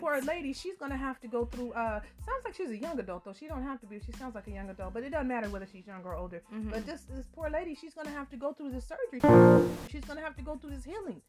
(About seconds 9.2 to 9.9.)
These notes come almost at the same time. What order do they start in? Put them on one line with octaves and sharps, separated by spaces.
D4 A#2 F3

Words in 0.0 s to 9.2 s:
poor lady, she's gonna have to go through. uh Sounds like she's a young adult though. She don't have to be. She sounds like a young adult, but it doesn't matter whether she's young or older. Mm-hmm. But this this poor lady, she's gonna have to go through this surgery.